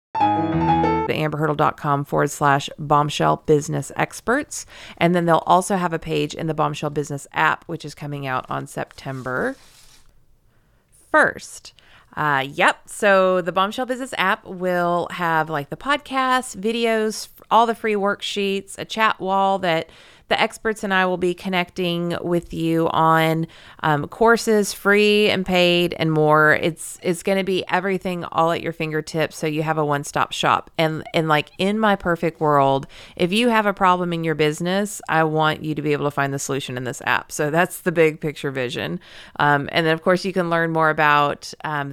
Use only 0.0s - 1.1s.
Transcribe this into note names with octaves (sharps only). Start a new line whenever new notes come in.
A5
G#2 G#5
E3
E2
A5
E2 G#5
A4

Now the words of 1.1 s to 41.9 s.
to amberhurdle.com forward slash bombshell business experts. And then they'll also have a page in the Bombshell Business app, which is coming out on September 1st. Uh, yep. So the Bombshell Business app will have like the podcast, videos, all the free worksheets, a chat wall that the experts and I will be connecting with you on um, courses, free and paid, and more. It's it's going to be everything all at your fingertips, so you have a one stop shop. And and like in my perfect world, if you have a problem in your business, I want you to be able to find the solution in this app. So that's the big picture vision. Um, and then of course you can learn more about um,